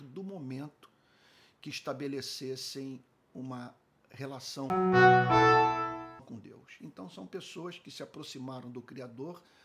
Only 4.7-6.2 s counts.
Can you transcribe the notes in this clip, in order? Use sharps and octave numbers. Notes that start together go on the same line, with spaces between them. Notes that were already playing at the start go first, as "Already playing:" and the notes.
Already playing: F#3
B2 F#4
E4 A4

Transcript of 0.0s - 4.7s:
do momento que estabelecessem uma relação